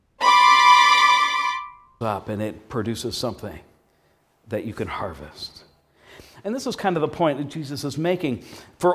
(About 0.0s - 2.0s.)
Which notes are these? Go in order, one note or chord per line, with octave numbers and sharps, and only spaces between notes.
B5 C6 D6 A6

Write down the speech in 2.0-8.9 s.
up, and it produces something that you can harvest. And this is kind of the point that Jesus is making. For